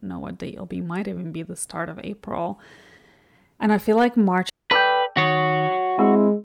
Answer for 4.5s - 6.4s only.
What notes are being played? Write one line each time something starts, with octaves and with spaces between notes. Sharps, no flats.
A4 B4 D5 G5
D#3 F#4 C#5
G#3 C4 E4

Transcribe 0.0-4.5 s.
know what date it'll be, might even be the start of April. And I feel like March